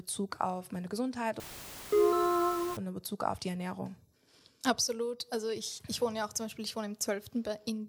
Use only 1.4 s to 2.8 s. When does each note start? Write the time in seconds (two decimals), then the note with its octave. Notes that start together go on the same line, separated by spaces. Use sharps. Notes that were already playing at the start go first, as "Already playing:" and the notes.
1.92 F4 G#4
2.13 E6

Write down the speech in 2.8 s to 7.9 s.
und in Bezug auf die Ernährung. Absolut. Also ich, ich wohne ja auch zum Beispiel, ich wohne im 12. in